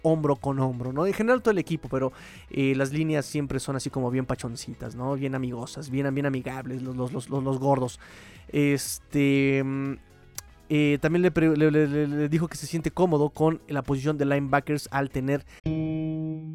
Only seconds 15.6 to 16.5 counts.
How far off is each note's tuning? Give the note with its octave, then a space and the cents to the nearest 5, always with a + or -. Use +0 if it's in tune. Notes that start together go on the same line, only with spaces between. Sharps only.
D#3 +25